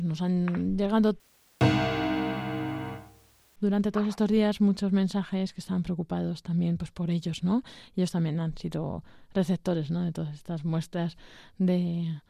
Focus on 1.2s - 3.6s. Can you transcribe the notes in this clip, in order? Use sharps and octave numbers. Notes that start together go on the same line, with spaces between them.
C2 G#2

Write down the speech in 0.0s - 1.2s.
nos han llegado